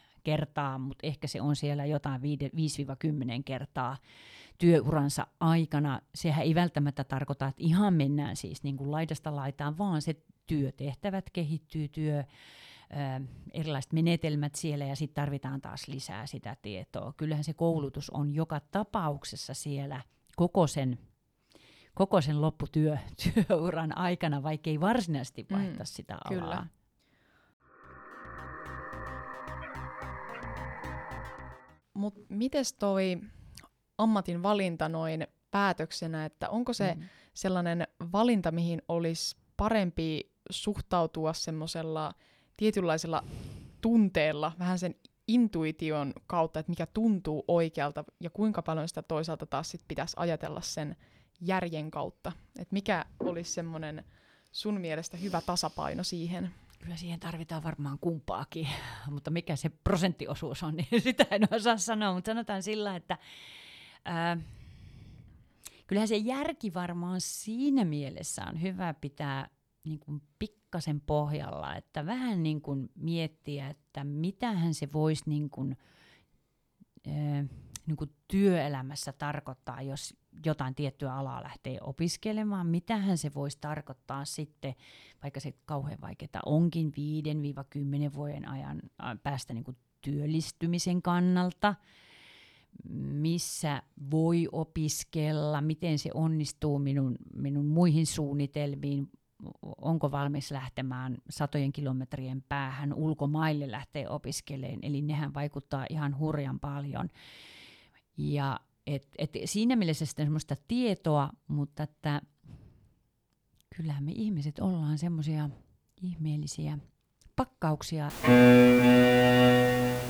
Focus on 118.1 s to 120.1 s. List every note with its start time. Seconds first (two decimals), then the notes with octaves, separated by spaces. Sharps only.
118.24 B2
118.81 B2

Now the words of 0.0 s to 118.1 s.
kertaa, mutta ehkä se on siellä jotain 5-10 kertaa työuransa aikana. Sehän ei välttämättä tarkoita, että ihan mennään siis niin kuin laidasta laitaan, vaan se työtehtävät kehittyy, työ, erilaiset menetelmät siellä ja sitten tarvitaan taas lisää sitä tietoa. Kyllähän se koulutus on joka tapauksessa siellä koko sen koko sen lopputyö, työuran aikana, vaikka ei varsinaisesti vaihtaa mm, sitä alaa. Kyllä. Mutta miten toi ammatin valinta noin päätöksenä, että onko se mm. sellainen valinta, mihin olisi parempi suhtautua semmoisella tietynlaisella tunteella, vähän sen intuition kautta, että mikä tuntuu oikealta ja kuinka paljon sitä toisaalta taas sit pitäisi ajatella sen järjen kautta. Että mikä olisi semmoinen sun mielestä hyvä tasapaino siihen? Kyllä siihen tarvitaan varmaan kumpaakin, mutta mikä se prosenttiosuus on, niin sitä en osaa sanoa, mutta sanotaan sillä, että ää, kyllähän se järki varmaan siinä mielessä on hyvä pitää niin kuin pikkasen pohjalla, että vähän niin kuin miettiä, että mitähän se voisi niin kuin, ää, niin kuin työelämässä tarkoittaa, jos jotain tiettyä alaa lähtee opiskelemaan, mitähän se voisi tarkoittaa sitten, vaikka se kauhean vaikeaa onkin 5-10 vuoden ajan päästä niin kuin työllistymisen kannalta, missä voi opiskella, miten se onnistuu minun, minun muihin suunnitelmiin, onko valmis lähtemään satojen kilometrien päähän ulkomaille lähteä opiskelemaan, eli nehän vaikuttaa ihan hurjan paljon. Ja et, et siinä mielessä sitten semmoista tietoa, mutta että kyllähän me ihmiset ollaan semmoisia ihmeellisiä pakkauksia,